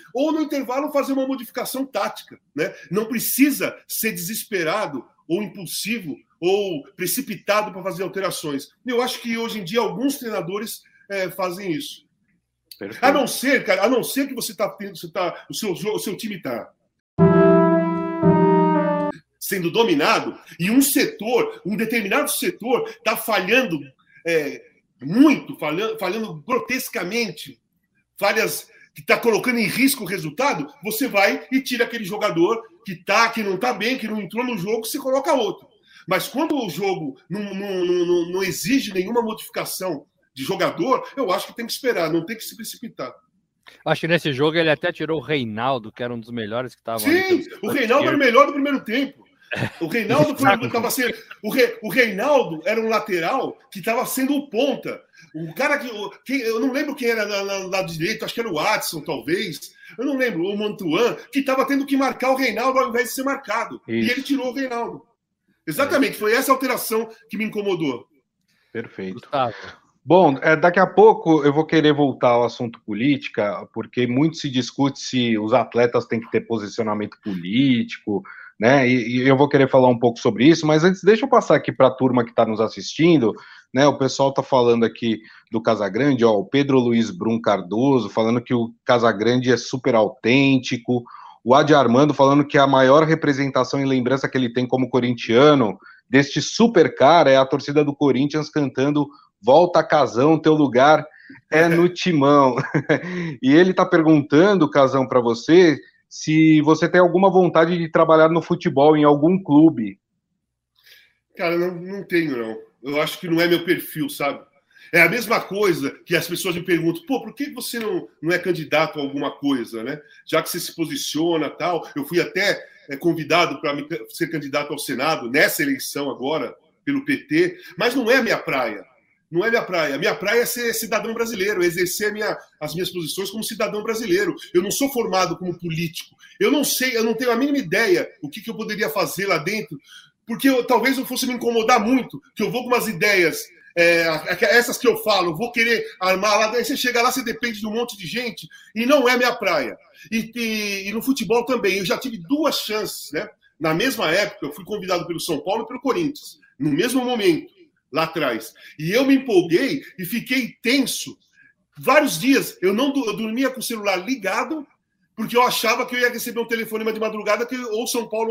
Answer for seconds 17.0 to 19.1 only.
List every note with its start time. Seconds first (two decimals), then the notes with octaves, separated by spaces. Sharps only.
17.19 F3 G3 E4
17.71 E4
18.22 F3 G3 D#4
18.75 D4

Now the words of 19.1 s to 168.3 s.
sendo dominado e um setor, um determinado setor, está falhando é, muito, falhando, falhando grotescamente, falhas que está colocando em risco o resultado, você vai e tira aquele jogador que tá, que não está bem, que não entrou no jogo, você coloca outro. Mas quando o jogo não, não, não, não exige nenhuma modificação de jogador, eu acho que tem que esperar, não tem que se precipitar. Acho que nesse jogo ele até tirou o Reinaldo, que era um dos melhores que estava. Sim, o Reinaldo era o melhor do primeiro tempo. O Reinaldo estava sendo. O, Re, o Reinaldo era um lateral que estava sendo o ponta. O cara que, que. Eu não lembro quem era no lado direito, acho que era o Watson, talvez. Eu não lembro, o Mantuan, que estava tendo que marcar o Reinaldo ao invés de ser marcado. Isso. E ele tirou o Reinaldo. Exatamente, foi essa alteração que me incomodou. Perfeito. Gustavo. Bom, é, daqui a pouco eu vou querer voltar ao assunto política, porque muito se discute se os atletas têm que ter posicionamento político, né? E, e eu vou querer falar um pouco sobre isso, mas antes deixa eu passar aqui para a turma que está nos assistindo, né? O pessoal está falando aqui do Casagrande, ó, o Pedro Luiz Brum Cardoso falando que o Casagrande é super autêntico, o Adi Armando falando que a maior representação e lembrança que ele tem como corintiano deste super cara é a torcida do Corinthians cantando Volta Casão, teu lugar é no timão. e ele está perguntando, Casão, para você, se você tem alguma vontade de trabalhar no futebol em algum clube. Cara, não, não tenho, não. Eu acho que não é meu perfil, sabe? É a mesma coisa que as pessoas me perguntam, pô, por que você não, não é candidato a alguma coisa, né? Já que você se posiciona tal. Eu fui até é, convidado para ser candidato ao Senado nessa eleição agora, pelo PT, mas não é minha praia. Não é minha praia. Minha praia é ser cidadão brasileiro, exercer minha, as minhas posições como cidadão brasileiro. Eu não sou formado como político. Eu não sei, eu não tenho a mínima ideia o que, que eu poderia fazer lá dentro, porque eu, talvez eu fosse me incomodar muito, que eu vou com umas ideias é, essas que eu falo, vou querer armar lá, você chega lá, você depende de um monte de gente, e não é minha praia. E, e, e, no futebol também, eu já tive duas chances, né? Na mesma época, eu fui convidado pelo São Paulo e pelo Corinthians, no mesmo momento, lá atrás. E eu me empolguei e fiquei tenso. Vários dias, eu não eu dormia com o celular ligado, porque eu achava que eu ia receber um telefonema de madrugada que ou São Paulo